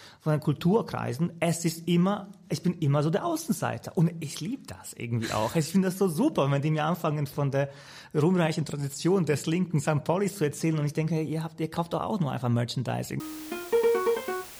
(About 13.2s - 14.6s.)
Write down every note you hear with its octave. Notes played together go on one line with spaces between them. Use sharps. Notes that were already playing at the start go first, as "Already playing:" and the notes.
Already playing: D#4
F4
A#4
A#4
F#4
A#4
C5
F#4